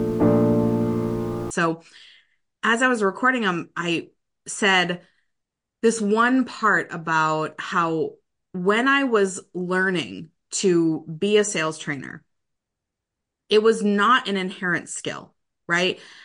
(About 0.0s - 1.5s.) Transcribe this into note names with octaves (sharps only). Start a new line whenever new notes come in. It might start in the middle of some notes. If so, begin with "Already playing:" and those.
Already playing: A#2 F3 A3 D4
A#2 F3 A3 D4